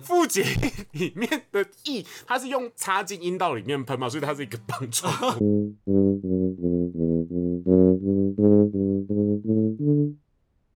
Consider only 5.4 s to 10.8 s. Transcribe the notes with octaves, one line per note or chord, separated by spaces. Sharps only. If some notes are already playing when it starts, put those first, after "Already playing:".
Already playing: G#2
G2
F#2
F2
E2
F2
F#2
G2
G#2
G2
G#2
A2
D3